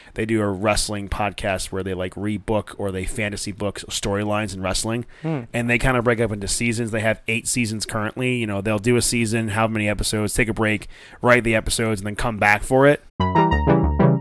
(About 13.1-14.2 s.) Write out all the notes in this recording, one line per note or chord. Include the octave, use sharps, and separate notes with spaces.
F#2 B5
E3 G3 A#5
D2 A#5
C#3 E3 G3
D2
C#3 E3 G3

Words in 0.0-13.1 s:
They do a wrestling podcast where they like rebook or they fantasy books storylines in wrestling, Hmm. and they kind of break up into seasons. They have eight seasons currently. You know, they'll do a season, how many episodes, take a break, write the episodes, and then come back for it.